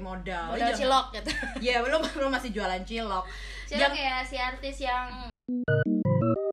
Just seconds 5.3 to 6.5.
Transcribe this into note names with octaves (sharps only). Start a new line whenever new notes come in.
B3
A2 C#3 A#4 D#5 F#6
G3 A#3 D#4
A2 C#3 E3 F#3 C5 B5
A#2 A#3 E4 C#5 E6
G4 D#5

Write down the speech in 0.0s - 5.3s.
modal. Modal jangan- cilok gitu. Iya, belum belum masih jualan cilok. Jangan- kayak si artis yang